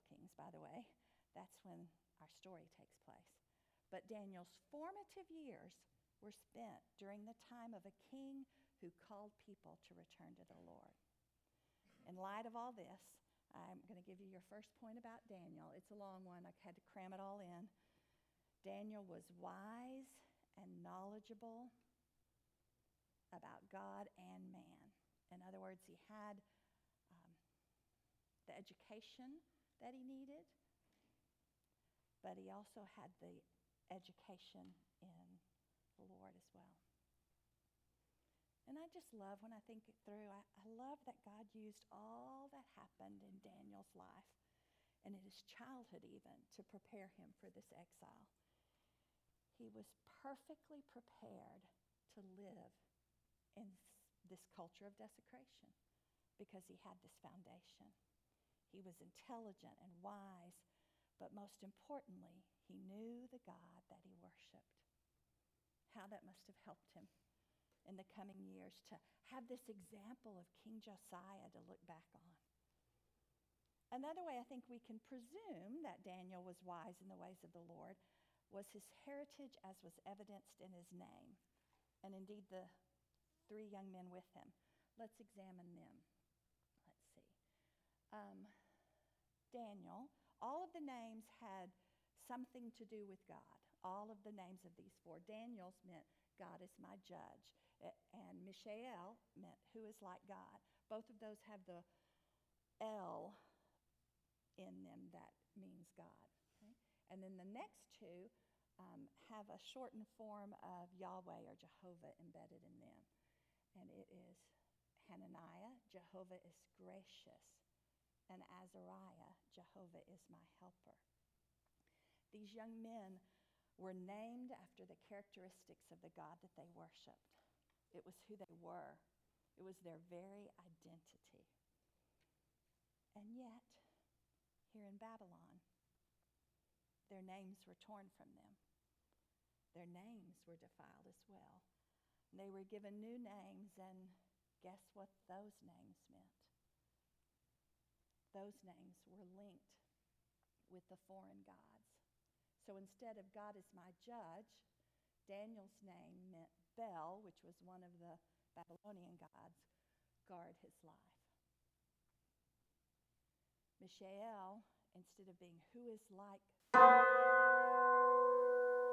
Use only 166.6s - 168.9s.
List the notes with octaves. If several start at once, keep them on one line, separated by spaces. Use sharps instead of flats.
B3 C5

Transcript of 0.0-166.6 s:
kings, by the way. That's when our story takes place. But Daniel's formative years were spent during the time of a king who called people to return to the Lord. In light of all this, I'm going to give you your first point about Daniel. It's a long one, I had to cram it all in. Daniel was wise and knowledgeable about God and man. In other words, he had um, the education that he needed, but he also had the education in the Lord as well. And I just love when I think it through, I, I love that God used all that happened in Daniel's life and in his childhood even to prepare him for this exile. He was perfectly prepared to live in this culture of desecration because he had this foundation. He was intelligent and wise, but most importantly, he knew the God that he worshiped. How that must have helped him in the coming years to have this example of King Josiah to look back on. Another way I think we can presume that Daniel was wise in the ways of the Lord was his heritage as was evidenced in his name, and indeed the three young men with him. Let's examine them. Let's see. Um, Daniel, all of the names had something to do with God. All of the names of these four. Daniel's meant God is my judge. And Mishael meant who is like God. Both of those have the L in them that means God. Okay? And then the next two um, have a shortened form of Yahweh or Jehovah embedded in them. And it is Hananiah, Jehovah is gracious. And Azariah, Jehovah is my helper. These young men were named after the characteristics of the God that they worshiped. It was who they were, it was their very identity. And yet, here in Babylon, their names were torn from them. Their names were defiled as well. And they were given new names, and guess what those names meant? Those names were linked with the foreign gods. So instead of God is my judge, Daniel's name meant Bel, which was one of the Babylonian gods, guard his life. Mishael, instead of being who is like